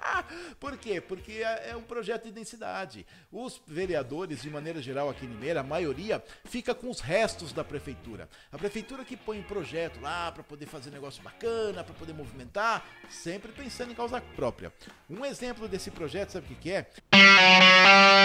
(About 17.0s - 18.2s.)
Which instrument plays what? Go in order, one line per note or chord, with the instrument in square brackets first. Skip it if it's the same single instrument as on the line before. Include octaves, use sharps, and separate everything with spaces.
[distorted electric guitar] G3
F#3
F#3
G3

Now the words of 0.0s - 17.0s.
Por quê? Porque é, é um projeto de densidade. Os vereadores, de maneira geral aqui em Limeira, a maioria fica com os restos da prefeitura. A prefeitura que põe projeto lá para poder fazer negócio bacana, para poder movimentar, sempre pensando em causa própria. Um exemplo desse projeto, sabe o que é?